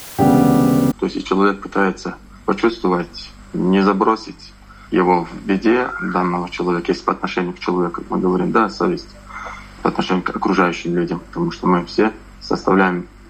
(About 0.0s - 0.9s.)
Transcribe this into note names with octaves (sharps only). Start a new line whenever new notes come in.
E1 D2 C#3 G3 B3 G4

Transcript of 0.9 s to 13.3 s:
То есть человек пытается почувствовать не забросить его в беде данного человека, если по отношению к человеку мы говорим, да, совесть по отношению к окружающим людям, потому что мы все составляем